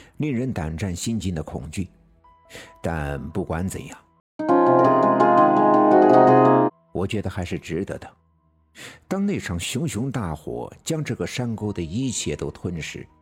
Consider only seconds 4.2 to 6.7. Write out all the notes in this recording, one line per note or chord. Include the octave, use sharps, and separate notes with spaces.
D#4
F3 C#4 F4
C3
A#4
C3 F4 G#4
G#3
G#3 F4 G#4
D#3
G#3
D#3
F3 F#4
G#4
C3 D#4 F#4
C3 F4 G#4
A#3